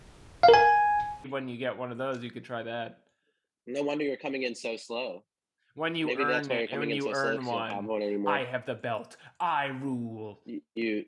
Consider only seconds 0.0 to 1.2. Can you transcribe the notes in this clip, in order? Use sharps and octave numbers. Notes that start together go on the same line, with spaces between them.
F5
A#4
G#5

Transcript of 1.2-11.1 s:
when you get one of those, you could try that. No wonder you're coming in so slow. When you Maybe earn why you're it, and when you earn slow. earn 'cause you don't have one, one. I have the belt. I rule. you, you,